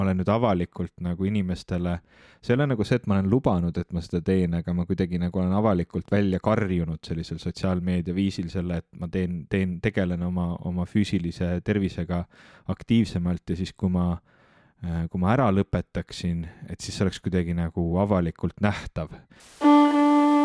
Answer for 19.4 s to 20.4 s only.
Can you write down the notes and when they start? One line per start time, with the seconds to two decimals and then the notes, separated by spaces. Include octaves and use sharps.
19.62 D4
19.95 D4